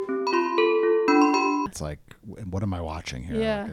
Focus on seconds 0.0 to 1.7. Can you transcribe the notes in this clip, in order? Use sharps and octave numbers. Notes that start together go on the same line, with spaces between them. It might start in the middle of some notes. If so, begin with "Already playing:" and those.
Already playing: G4
C4
B5
F4 C6
A4
F4
D4 B5
C6
G4 B5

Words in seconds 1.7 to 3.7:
it's like what am i watching here Yeah. like,